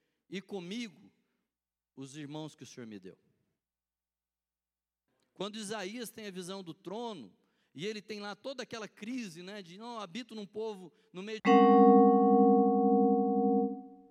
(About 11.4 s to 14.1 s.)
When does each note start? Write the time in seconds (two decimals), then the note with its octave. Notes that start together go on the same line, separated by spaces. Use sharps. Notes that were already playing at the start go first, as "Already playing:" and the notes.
11.45 G3 G#3 C4 C#4 A#4 F#5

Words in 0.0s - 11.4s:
e comigo os irmãos que o Senhor me deu. Quando Isaías tem a visão do trono, e ele tem lá toda aquela crise, né, de não habito num povo, no meio